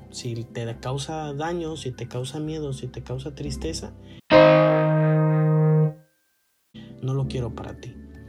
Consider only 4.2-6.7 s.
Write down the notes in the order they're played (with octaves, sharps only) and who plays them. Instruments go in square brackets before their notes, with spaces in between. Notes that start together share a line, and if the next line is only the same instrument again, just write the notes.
[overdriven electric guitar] D#3 B5 [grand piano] D#4 C5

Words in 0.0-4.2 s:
si te causa daño, si te causa miedo, si te causa tristeza,